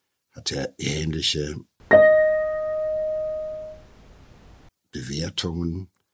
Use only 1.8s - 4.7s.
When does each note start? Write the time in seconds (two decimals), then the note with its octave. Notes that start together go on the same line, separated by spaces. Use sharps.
1.91 D#5 A#6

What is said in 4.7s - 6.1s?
Bewertungen,